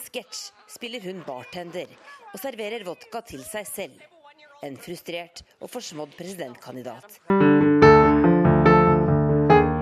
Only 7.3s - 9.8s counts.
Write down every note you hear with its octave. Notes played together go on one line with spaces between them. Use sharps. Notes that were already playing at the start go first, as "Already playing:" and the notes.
Already playing: G3
D3
D3
D2 A4
D3
F3
D2
F3 A4
D2
D2
D3
D#2 G#4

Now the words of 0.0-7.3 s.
sketsj spiller hun bartender og serverer vodka til seg selv. En frustrert og forsmådd presidentkandidat